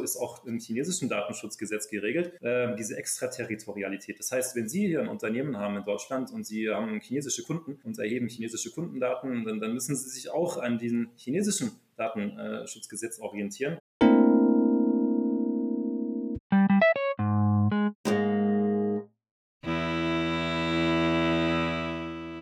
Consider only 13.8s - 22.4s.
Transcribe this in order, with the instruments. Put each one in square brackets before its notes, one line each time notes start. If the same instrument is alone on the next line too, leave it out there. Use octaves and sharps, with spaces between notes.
[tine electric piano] A3 A#3 C4 D4 E4 A#4
[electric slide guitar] G3
G3
E5
C#5
G#2
G#3
[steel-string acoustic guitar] G#2 G#3 A#3
[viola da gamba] E2 E4